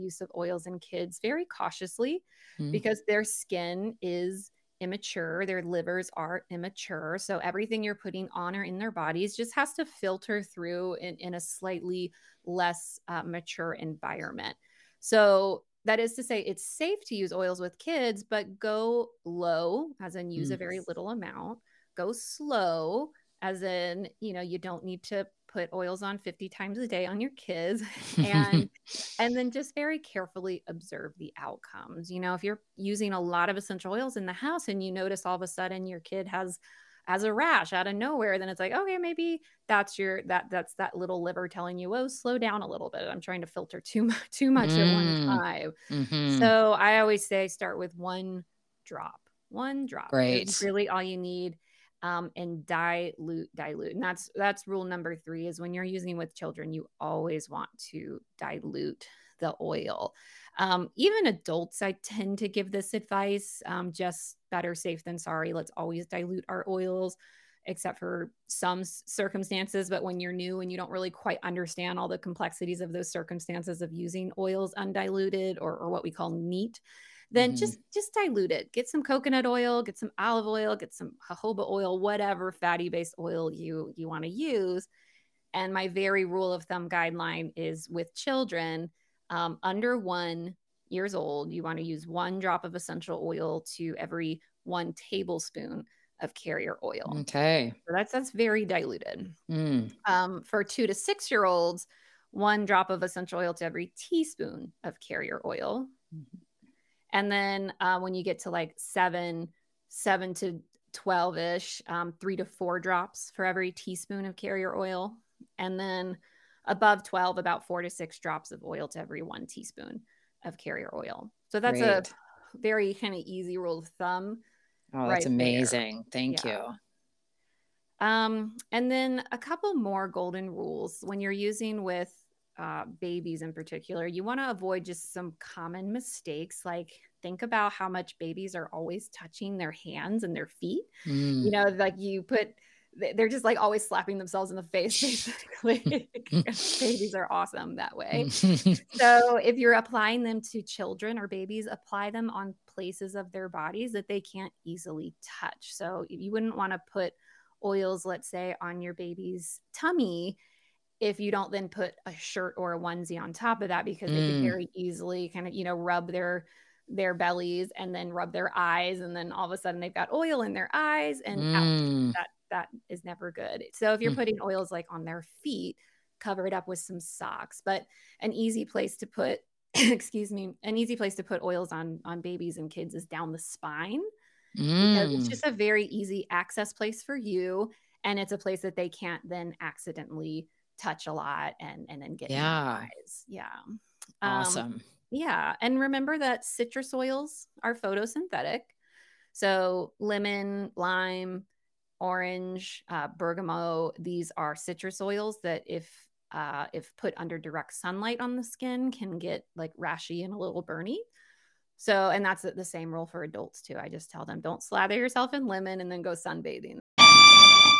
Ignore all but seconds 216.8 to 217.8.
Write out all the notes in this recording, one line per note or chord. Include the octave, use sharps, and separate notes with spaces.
D6